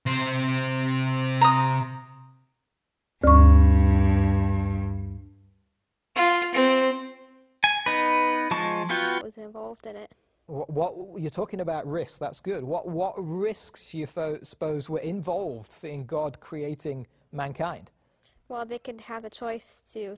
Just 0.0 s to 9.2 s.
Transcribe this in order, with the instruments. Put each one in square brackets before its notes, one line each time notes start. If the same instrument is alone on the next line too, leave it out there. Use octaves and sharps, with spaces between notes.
[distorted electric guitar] C3 C5
[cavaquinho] A#5 D#6
[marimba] D2 C#6 [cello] G2
[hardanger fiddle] F4
C4
[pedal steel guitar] G#5
B3 D#4 B4
F3 G#3 A5 C#6
B3 F4 F#4 G5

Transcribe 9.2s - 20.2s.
was involved in it. What, what you're talking about risks? That's good. What what risks you fo- suppose were involved in God creating mankind? Well, they could have a choice to